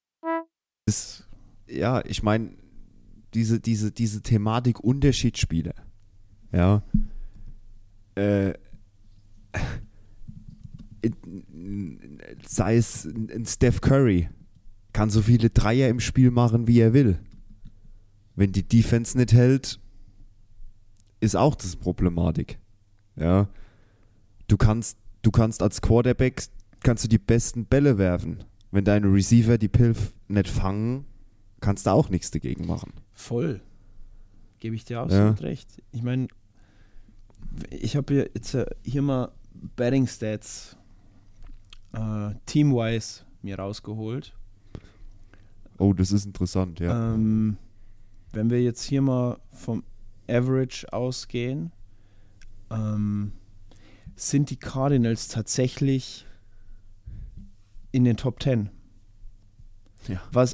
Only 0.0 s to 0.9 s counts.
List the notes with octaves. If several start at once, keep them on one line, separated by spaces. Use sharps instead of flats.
E4